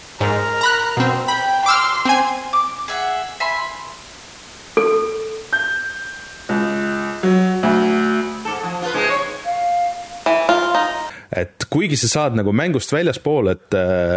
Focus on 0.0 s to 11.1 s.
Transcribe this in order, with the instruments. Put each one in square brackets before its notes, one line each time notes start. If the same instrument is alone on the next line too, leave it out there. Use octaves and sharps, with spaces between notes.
[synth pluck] G#2 [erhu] A#4
[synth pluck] A#5 B5 F#6
B2 C4
[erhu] G5 [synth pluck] B5
[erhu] C6 [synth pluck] D6 E6 F6
[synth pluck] C4 G#5
[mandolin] D6
G#4 E5 F#5
E5 G#5 B5 C6
[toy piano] A4
[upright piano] G6
C#2
F#3
D2
[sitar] G#2 A4
F3
F4 B4
C3 G#3 D#4
C#5
[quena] F5
[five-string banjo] E3
F4
D#4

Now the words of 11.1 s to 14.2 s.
et kuigi sa saad nagu mängust väljaspool, et,